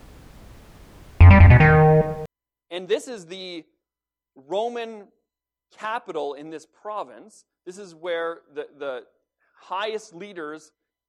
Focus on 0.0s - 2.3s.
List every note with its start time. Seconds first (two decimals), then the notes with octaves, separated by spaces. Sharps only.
1.21 F2
1.30 G3
1.40 F2
1.50 B2
1.60 D#3